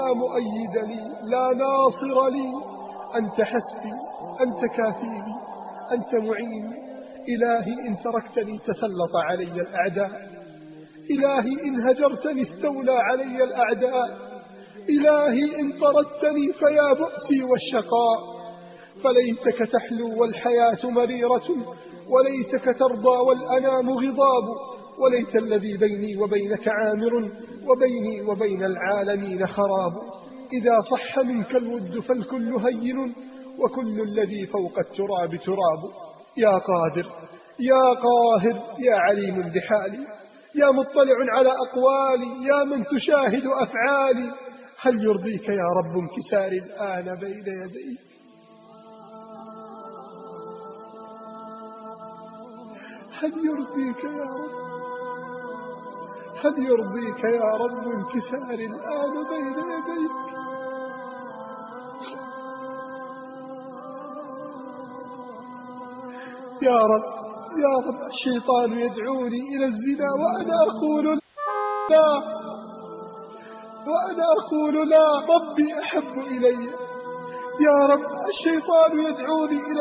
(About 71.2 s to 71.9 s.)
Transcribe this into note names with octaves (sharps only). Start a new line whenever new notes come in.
D5
G#4 C5